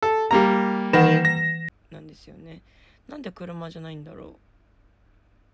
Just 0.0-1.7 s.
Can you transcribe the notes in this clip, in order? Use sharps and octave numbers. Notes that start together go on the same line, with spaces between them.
A4
G3 A#3 A#5
D#3 E3 F#5 A#6 E7
A#6